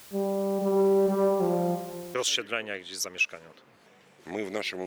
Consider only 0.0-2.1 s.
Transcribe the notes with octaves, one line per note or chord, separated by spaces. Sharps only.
G3
G3
G3
F3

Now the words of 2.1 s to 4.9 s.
rozsiedlenia, gdzieś zamieszkania. Ми в нашому